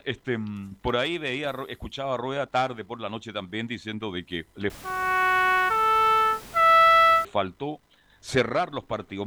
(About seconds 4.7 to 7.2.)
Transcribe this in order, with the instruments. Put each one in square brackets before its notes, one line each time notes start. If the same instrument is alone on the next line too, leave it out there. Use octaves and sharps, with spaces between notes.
[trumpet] F#4
A4
E5